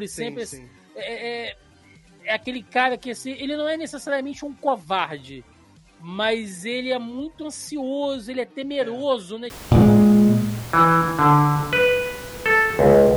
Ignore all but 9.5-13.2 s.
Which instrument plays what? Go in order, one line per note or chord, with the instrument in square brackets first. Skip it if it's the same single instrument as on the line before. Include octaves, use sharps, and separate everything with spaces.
[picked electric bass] A#2 G#3
[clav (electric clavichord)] E3
D3
B4
A4
C#2